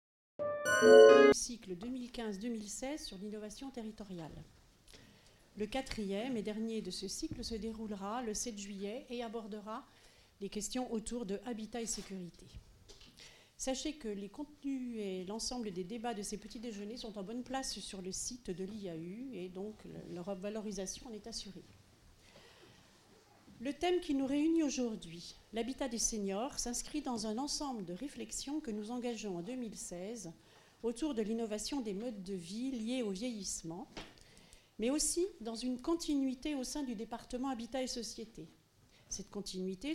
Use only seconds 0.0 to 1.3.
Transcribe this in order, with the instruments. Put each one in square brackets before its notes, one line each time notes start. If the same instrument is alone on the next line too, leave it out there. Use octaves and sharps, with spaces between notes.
[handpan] D5
[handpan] C5 D#5 [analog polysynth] F#6
[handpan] B3 F4 [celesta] A4 C#5
[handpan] C#4 [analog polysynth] G#4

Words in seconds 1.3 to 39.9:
cycle 2015-2016 sur l'innovation territoriale. Le quatrième et dernier de ce cycle se déroulera le 7 juillet et abordera les questions autour de habitat et sécurité. Sachez que les contenus et l'ensemble des débats de ces petits déjeuners sont en bonne place sur le site de l'IAU et donc leur valorisation en est assurée. Le thème qui nous réunit aujourd'hui, l'habitat des seniors, s'inscrit dans un ensemble de réflexions que nous engageons en 2016 autour de l'innovation des modes de vie liés au vieillissement, mais aussi dans une continuité au sein du département Habitat et Société. Cette continuité,